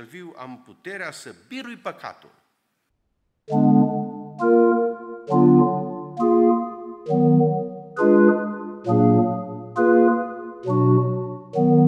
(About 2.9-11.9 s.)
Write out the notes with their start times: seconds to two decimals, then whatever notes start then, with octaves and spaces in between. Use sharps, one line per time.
3.50 D3 G#3 B3 D4
4.39 A#3 F4 A#4
5.29 D3 F#3 B3 D4 F4
6.18 A#3 F4 G#4
7.08 D#3 F#3 B3
7.97 G#3 D4 F4 G#4 B4
8.86 A#2 F#3 A#3 D4 G#4
9.77 A#3 F4 G#4 B4
10.65 B2 F#3 D4 F#4
11.55 D#3 F#3 B3